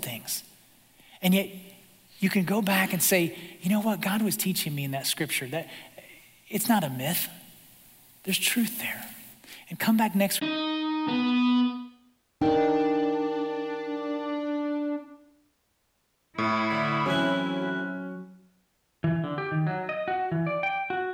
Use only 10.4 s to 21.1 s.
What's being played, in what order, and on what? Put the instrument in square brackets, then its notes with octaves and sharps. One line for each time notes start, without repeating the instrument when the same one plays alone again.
[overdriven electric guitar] D#4
B3
[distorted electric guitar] D4 [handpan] D#4 [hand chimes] A#4 G5
[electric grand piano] A2 [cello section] E4
[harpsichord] D3
[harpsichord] A2 C4 G#5 [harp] E3 F#3 F#4 [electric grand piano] C#4
[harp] F#4
[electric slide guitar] E3
D3
G4
D#3
F#3
D#5
F#4
E3
D5
G5
F#4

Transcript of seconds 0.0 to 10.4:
things. And yet, you can go back and say, you know what? God was teaching me in that scripture that it's not a myth. There's truth there. And come back next